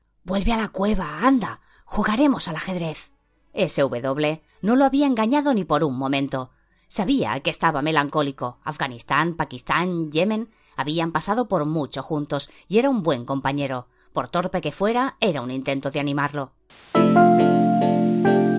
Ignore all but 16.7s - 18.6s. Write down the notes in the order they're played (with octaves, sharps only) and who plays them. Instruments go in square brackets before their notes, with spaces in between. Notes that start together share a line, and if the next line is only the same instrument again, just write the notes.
[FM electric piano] C3 F3 A3 D4 E4 E5
F4 F5
C3 F3 A3 D4
C3 F3 A3 D4
C3 F3 A3 D4 G4 G5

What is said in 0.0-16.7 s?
Vuelve a la cueva, anda. Jugaremos al ajedrez. SW no lo había engañado ni por un momento. Sabía que estaba melancólico. Afganistán, Pakistán, Yemen habían pasado por mucho juntos y era un buen compañero. Por torpe que fuera, era un intento de animarlo.